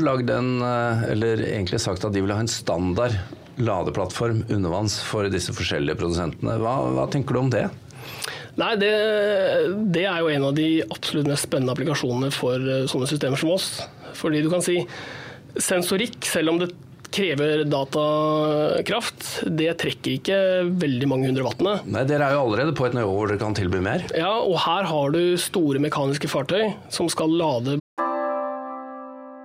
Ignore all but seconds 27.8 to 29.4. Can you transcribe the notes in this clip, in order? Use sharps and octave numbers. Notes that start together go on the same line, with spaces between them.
C4 E4 D5 A5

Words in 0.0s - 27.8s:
lagd en, eh, eller egentlig sagt at de vil ha en standard ladeplattform undervanns for disse forskjellige produsentene. Hva, hva tenker du om det? Nei, det, det er jo en av de absolutt mest spennende applikasjonene for eh, sånne systemer som oss. Fordi du kan si sensorikk, selv om det krever datakraft, det trekker ikke veldig mange hundre wattene. Nei, Dere er jo allerede på et nivå hvor dere kan tilby mer. Ja, og her har du store mekaniske fartøy som skal lade